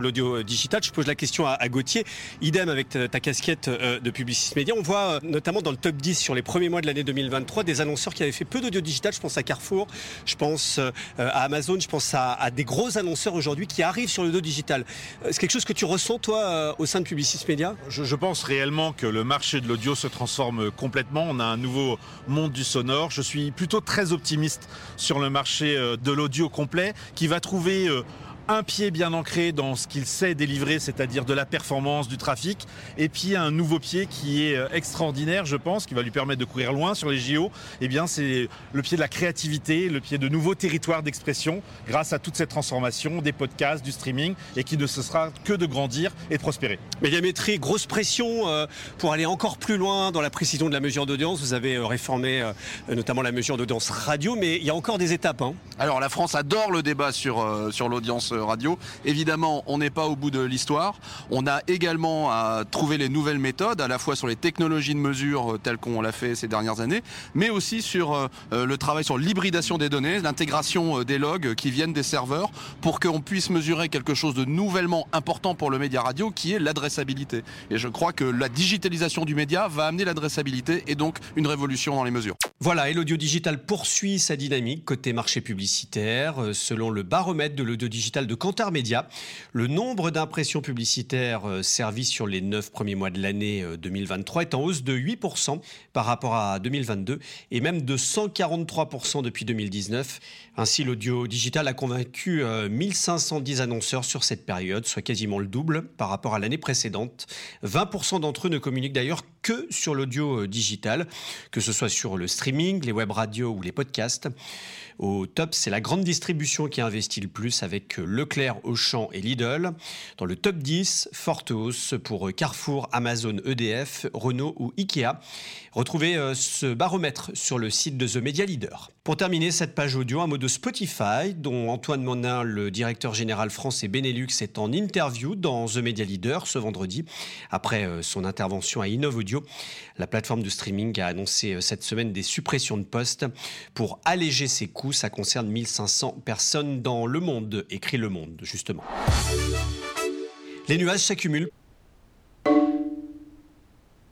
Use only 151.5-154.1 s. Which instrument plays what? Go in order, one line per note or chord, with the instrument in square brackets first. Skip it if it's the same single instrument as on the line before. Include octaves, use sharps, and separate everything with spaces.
[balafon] D4 D#4 A4 D5 F#5